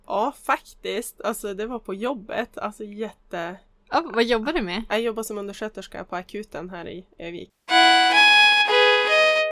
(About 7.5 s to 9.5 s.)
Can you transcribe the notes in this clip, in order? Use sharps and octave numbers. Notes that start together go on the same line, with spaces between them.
E4 F#5
G#5
G#4 B4
D#5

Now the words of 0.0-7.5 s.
ja, faktiskt. Alltså det var på jobbet. Alltså jätte... Oh, vad jobbar du med? Jag jobbar som undersköterska på akuten här i Övik.